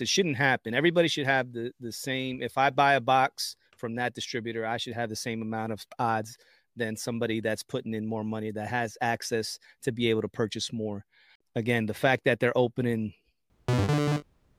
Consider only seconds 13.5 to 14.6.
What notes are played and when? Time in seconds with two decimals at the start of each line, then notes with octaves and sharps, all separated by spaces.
13.68 B2
13.79 G2
13.89 D3